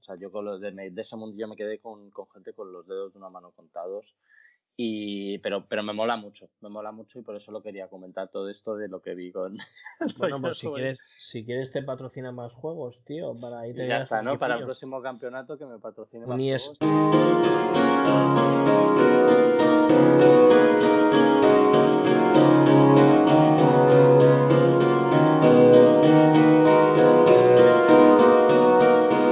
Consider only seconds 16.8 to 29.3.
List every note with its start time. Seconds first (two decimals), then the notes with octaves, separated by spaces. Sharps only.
16.81 D#3 G#3 D#4
17.12 F3 A#3 F4
17.43 F#3 A#3 F4 G#4
17.74 A#3 C#4 F#4 A#4
18.05 C#3 F3 G#3
18.36 A#3 C#4 G#4
18.66 F3 G#3 D#4 A#4
18.96 F#3 B3 F#4 A#4
19.28 A#3 F4 A#4
19.59 A#3 D#4 A#4
19.89 C#3 F3 B3
20.19 F#3 B3 F#4
20.50 A#3 D#4 G#4 B4
20.81 A#3 D#4 A#4
21.12 A#3 C#4 G#4
21.42 G#3 D#4 F#4
21.73 F#3 A#3 D#4
22.04 F#3 A#3 F4 G#4
22.34 C#3 F3 A#3 D#4
22.66 C#3 G#3 C#4
22.96 F#3 A#3 D#4 F#4
23.27 D#3 F#3 A#3
23.58 C#3 F#3 B3
23.88 C#3 F#3 B3 F4
24.20 C#3 G#3 B3
24.50 F3 A#3 F4
24.80 F#3 A#3 F4
25.11 D#3 F#3 C#4
25.42 B2 G#3 B3
25.73 F#3 A#3 D#4
26.03 D#3 A#3 D#4 F#4
26.34 A#3 D#4 F#4 B4
26.65 G#3 D#4 F#4 A#4
26.95 F3 G#3 B3
27.26 B2 F#3 B3
27.56 A#3 F4 A#4
27.88 G#3 B3 D#4 A#4
28.19 A#3 D#4 F#4
28.49 F#3 B3 F#4
28.80 A#3 D#4 A#4
29.10 G#3 B3 F4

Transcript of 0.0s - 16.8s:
o sea yo con los de, de ese mundo yo me quedé con, con gente con los dedos de una mano contados y, pero, pero me mola mucho, me mola mucho y por eso lo quería comentar todo esto de lo que vi con. Bueno, pues si quieres, si quieres te patrocina más juegos, tío, para ir Ya está, ¿no? Para el próximo campeonato que me patrocine más juegos.